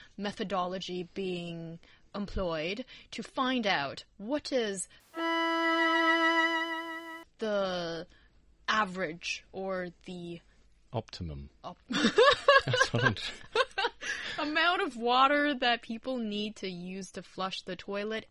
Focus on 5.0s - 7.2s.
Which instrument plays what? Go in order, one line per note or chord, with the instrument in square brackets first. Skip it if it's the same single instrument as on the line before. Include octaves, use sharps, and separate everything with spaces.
[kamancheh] E4 B5